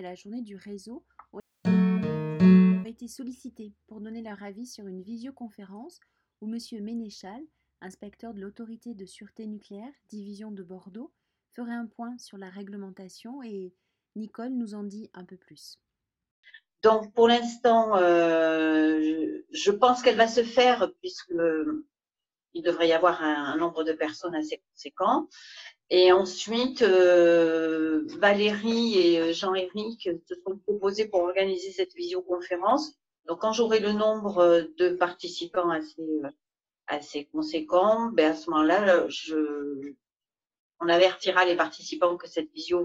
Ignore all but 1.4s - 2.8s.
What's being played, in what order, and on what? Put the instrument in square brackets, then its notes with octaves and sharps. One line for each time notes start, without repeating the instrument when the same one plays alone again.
[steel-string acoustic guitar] F#3 A3
D#3
F#3 A3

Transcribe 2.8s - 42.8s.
été sollicités pour donner leur avis sur une visioconférence où M. Ménéchal, inspecteur de l'autorité de sûreté nucléaire, division de Bordeaux, ferait un point sur la réglementation et Nicole nous en dit un peu plus. Donc pour l'instant, euh, je pense qu'elle va se faire puisque il devrait y avoir un, nombre de personnes assez conséquent. Et ensuite, euh, Valérie et euh, Jean-Éric se sont proposés pour organiser cette visioconférence. Donc, quand j'aurai le nombre de participants assez, assez conséquent, ben à ce moment-là, je, on avertira les participants que cette visio